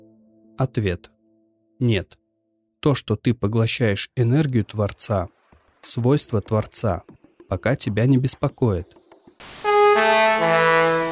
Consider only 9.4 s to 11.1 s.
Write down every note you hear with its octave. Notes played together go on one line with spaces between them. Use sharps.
G#4
A3
E3